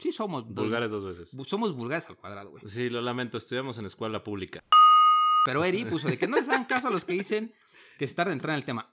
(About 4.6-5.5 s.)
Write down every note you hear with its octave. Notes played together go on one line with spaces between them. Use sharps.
D#6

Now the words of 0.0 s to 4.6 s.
Sí somos. Vulgares dos veces. Somos vulgares al cuadrado, güey. Sí, lo lamento. Estudiamos en escuela pública.